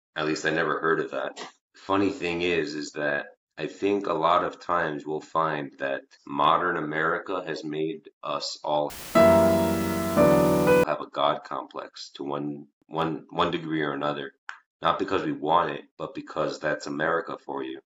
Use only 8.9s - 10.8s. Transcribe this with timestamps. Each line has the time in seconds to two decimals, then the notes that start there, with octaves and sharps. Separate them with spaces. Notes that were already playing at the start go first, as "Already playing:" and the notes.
9.15 F#2 E3 G3 A#3 E5
10.16 E2 D3 F#3 B3 D4 D5
10.67 B4